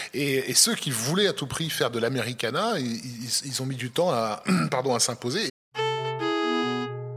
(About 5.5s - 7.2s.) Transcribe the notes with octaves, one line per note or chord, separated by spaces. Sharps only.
C3 A4
C3
E4 G#4
B3
B2
B2